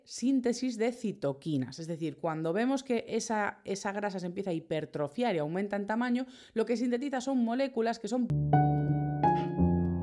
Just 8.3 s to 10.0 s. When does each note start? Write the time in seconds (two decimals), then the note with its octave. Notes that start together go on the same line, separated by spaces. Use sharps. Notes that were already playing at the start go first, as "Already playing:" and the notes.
Already playing: D2 D3
8.53 D3 F#5
8.88 D3
9.23 F3 G#5
9.58 F2